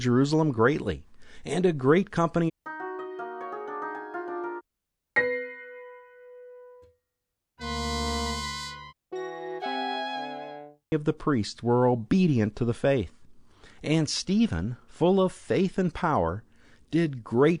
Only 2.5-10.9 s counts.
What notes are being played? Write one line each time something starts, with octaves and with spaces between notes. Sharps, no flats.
D#4
F#4
D#5
A#3
C#5
G#4
D4
D#4
G#5
F4
D4
A#4
B4 A#6 C7
D2 A#3 B4 B5 C6
E3 F#4 A#6
C4 G4 E5 F#5 G#5
D3